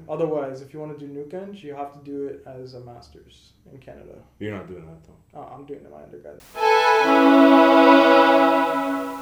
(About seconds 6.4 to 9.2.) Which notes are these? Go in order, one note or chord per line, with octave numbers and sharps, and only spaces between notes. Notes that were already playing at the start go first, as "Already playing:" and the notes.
A4 B4 E5 G#5
E3 C#4